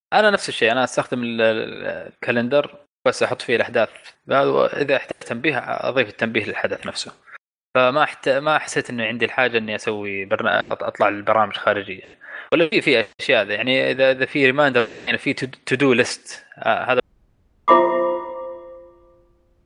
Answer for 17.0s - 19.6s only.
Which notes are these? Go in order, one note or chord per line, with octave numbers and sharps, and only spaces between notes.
F4 C5 E5 B5 D6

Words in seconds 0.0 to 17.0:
أنا نفس الشيء أنا أستخدم ال- ال- ال calendar بس أحط فيه الأحداث. إذا احتجت تنبيه أضيف التنبيه للحدث نفسه. فما حت... ما حسيت إنه عندي الحاجة إني أسوي برنا... أطلع البرامج خارجيه ولا في في أشياء يعني اذا إذا في reminder يعني في to do list هذا